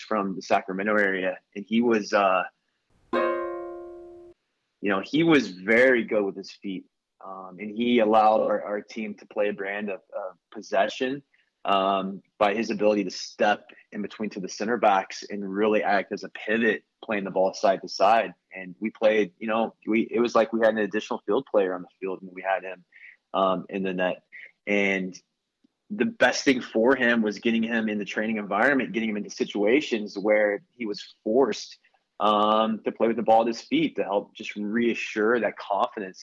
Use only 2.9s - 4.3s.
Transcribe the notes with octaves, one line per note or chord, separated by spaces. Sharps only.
F4 C5 C#5 D#5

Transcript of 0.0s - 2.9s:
from the Sacramento area, and he was, uh,